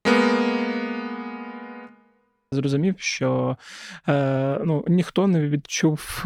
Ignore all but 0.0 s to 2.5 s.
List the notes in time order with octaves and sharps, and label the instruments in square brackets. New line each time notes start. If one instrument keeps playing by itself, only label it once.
[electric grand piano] G#3 A#3 B3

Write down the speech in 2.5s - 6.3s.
зрозумів, що е, ну, ніхто не відчув